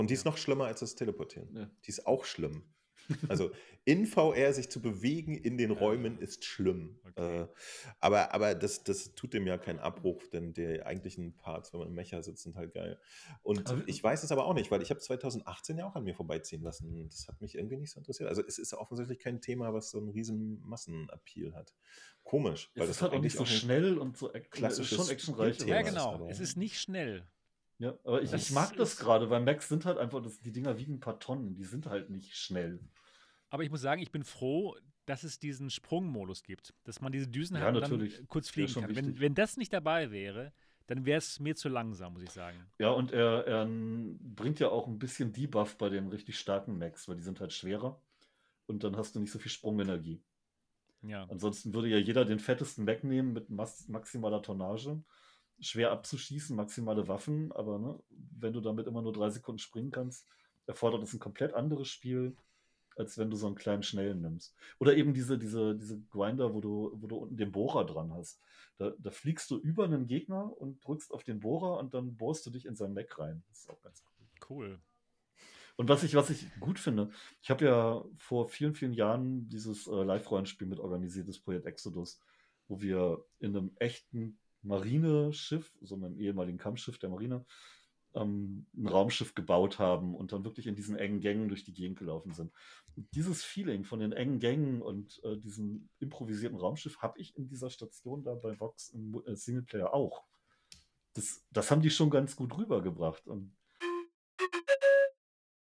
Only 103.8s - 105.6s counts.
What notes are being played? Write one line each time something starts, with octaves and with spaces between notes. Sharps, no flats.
F4
F#4
F4
C#5
C#5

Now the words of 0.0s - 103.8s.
Und die ist noch schlimmer als das Teleportieren. Ja. Die ist auch schlimm. Also in VR sich zu bewegen in den Räumen ist schlimm. Okay. Äh, aber aber das, das tut dem ja keinen Abbruch, denn die eigentlichen Parts, wenn man im Mecha sitzt, sind halt geil. Und aber, ich weiß es aber auch nicht, weil ich habe 2018 ja auch an mir vorbeiziehen lassen. Das hat mich irgendwie nicht so interessiert. Also es ist offensichtlich kein Thema, was so einen riesen Massenappeal hat. Komisch. Weil es ist halt auch nicht so schnell und so klassisch schon actionreich. Ja, genau. Es ist nicht schnell. Ja, aber ich, ich mag das gerade, weil Macs sind halt einfach, das, die Dinger wiegen ein paar Tonnen, die sind halt nicht schnell. Aber ich muss sagen, ich bin froh, dass es diesen Sprungmodus gibt, dass man diese Düsen ja, hat und dann kurz fliegen kann. Wenn, wenn das nicht dabei wäre, dann wäre es mir zu langsam, muss ich sagen. Ja, und er, er, bringt ja auch ein bisschen Debuff bei den richtig starken Macs, weil die sind halt schwerer und dann hast du nicht so viel Sprungenergie. Ja. Ansonsten würde ja jeder den fettesten wegnehmen mit maximaler Tonnage schwer abzuschießen, maximale Waffen, aber ne, wenn du damit immer nur drei Sekunden springen kannst, erfordert es ein komplett anderes Spiel, als wenn du so einen kleinen schnellen nimmst. Oder eben diese, diese, diese Grinder, wo du, wo du unten den Bohrer dran hast. Da, da fliegst du über einen Gegner und drückst auf den Bohrer und dann bohrst du dich in sein Mac rein. Das ist auch ganz cool. Cool. Und was ich, was ich gut finde, ich habe ja vor vielen, vielen Jahren dieses äh, Live-Rollenspiel mit organisiert, das Projekt Exodus, wo wir in einem echten Marineschiff, so einem ehemaligen Kampfschiff der Marine, ähm, ein Raumschiff gebaut haben und dann wirklich in diesen engen Gängen durch die Gegend gelaufen sind. Und dieses Feeling von den engen Gängen und äh, diesem improvisierten Raumschiff habe ich in dieser Station da bei Vox im äh, Singleplayer auch. Das, das haben die schon ganz gut rübergebracht und